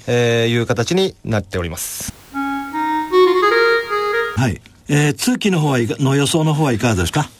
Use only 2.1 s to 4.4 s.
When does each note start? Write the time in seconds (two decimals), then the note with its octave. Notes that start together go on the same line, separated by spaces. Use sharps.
2.34 C#4
2.73 D#4
3.12 F#4
3.26 F4
3.34 F#4
3.42 G#4
3.51 A#4
3.90 G#4
4.13 A#4